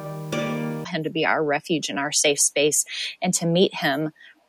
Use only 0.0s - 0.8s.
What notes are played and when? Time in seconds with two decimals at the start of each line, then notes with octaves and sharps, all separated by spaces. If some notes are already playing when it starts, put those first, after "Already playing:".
Already playing: D#3 G3 D5
0.32 D#3 G3 A#3 D5